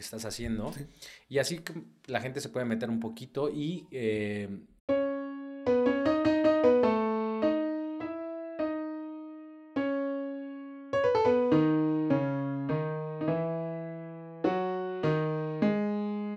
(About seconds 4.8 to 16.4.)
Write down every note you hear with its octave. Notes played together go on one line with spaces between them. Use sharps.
C#4 C#5
B3 B4
C#4 C#5
D#4 D#5
D#4 D#5
D#4 D#5
B3 B4
A3 A4
D#4 D#5
E4 E5
D#4 D#5
C#4 C#5
C#5
B4
A4
B3 B4
D#3 D#4
C#3 C#4
D#3 D#4
D#4
E3 E4
F#3 F#4
D#3 D#4
G#3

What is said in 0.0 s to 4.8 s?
estás haciendo. Y así la gente se puede meter un poquito y, eh,